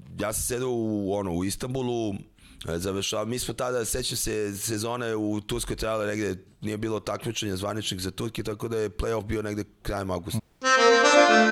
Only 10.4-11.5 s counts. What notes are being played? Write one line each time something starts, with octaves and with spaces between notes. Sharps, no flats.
C4
A#3
C4
D4
F4
A3